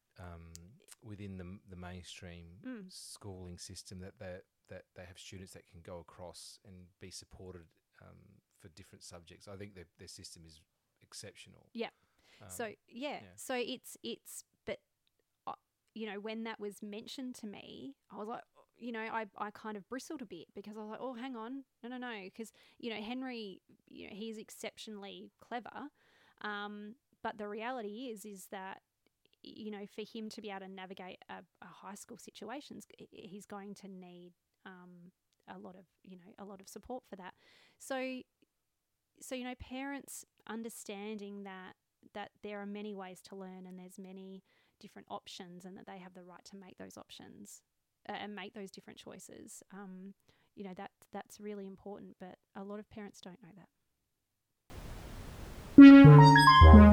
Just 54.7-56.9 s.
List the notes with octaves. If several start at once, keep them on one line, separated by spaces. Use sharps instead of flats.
C#4
C#4
D3
A#5
G#6
C6
D#2
G#3